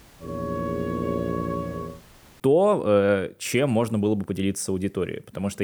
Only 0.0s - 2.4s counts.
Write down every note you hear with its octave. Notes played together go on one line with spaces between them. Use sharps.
A#1 E2 C#5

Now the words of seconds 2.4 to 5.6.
то, чем можно было бы поделиться с аудиторией. Потому что